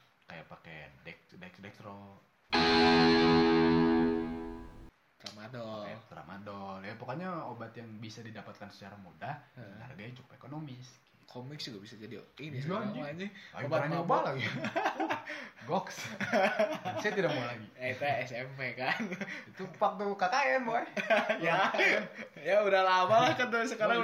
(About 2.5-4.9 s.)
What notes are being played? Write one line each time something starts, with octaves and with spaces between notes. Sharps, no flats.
B3 E4 G#4 G#5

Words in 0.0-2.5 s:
kayak pakai dex dex dextro.